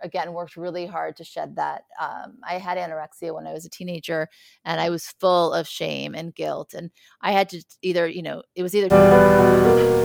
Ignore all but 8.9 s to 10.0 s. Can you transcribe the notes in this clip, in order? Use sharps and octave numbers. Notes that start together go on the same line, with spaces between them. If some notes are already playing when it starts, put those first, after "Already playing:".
Already playing: E2 B2 G3
B3
B2
A#3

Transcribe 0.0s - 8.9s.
Again, worked really hard to shed that. Um, I had anorexia when I was a teenager, and I was full of shame and guilt, and I had to either, you know, it was either